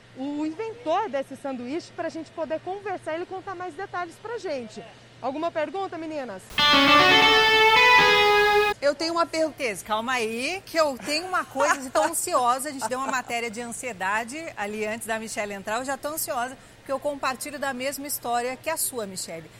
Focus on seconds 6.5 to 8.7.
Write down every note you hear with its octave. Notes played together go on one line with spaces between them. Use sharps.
D4
C#4
D4
F#4
A4
A4
B4
G#4